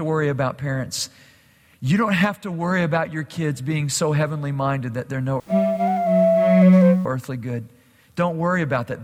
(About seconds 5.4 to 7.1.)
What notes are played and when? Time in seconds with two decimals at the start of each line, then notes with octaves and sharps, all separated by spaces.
5.50 G3 E5
5.78 G3 F5
5.87 F#5
5.97 F5
6.06 F#3 E5
6.34 F#3
6.62 C#5
6.72 C#5
6.82 C5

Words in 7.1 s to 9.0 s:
earthly good. Don't worry about that.